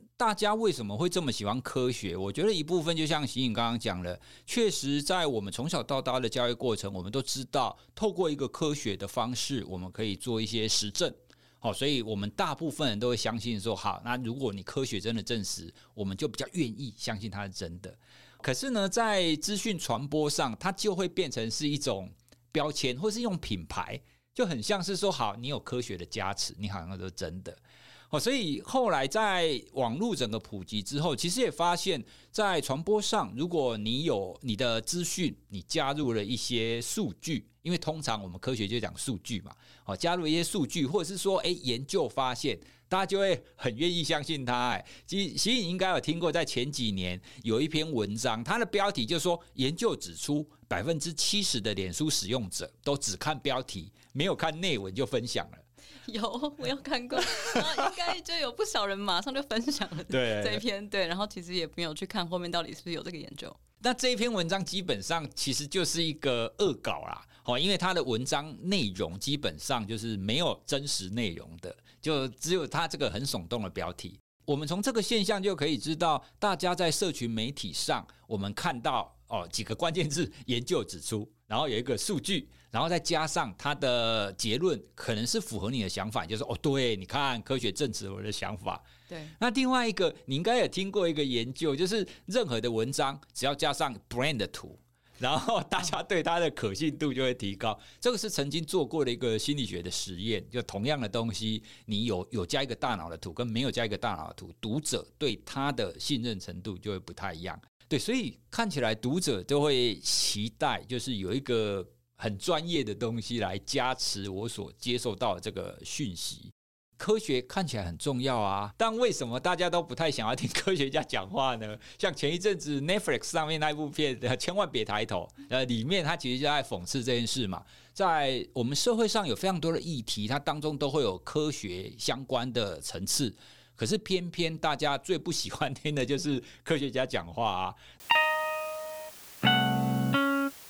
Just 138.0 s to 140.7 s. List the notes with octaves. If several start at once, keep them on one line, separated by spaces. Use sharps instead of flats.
D#5 A#5
C2 A3 F#5
C#4